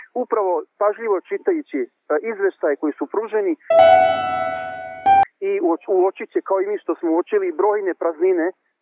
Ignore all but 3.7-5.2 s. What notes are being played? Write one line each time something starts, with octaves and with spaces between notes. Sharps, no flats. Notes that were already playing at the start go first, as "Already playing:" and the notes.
Already playing: E5
F#5
G5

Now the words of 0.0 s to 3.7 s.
upravo pažljivo čitajući e, izveštaje koji su pruženi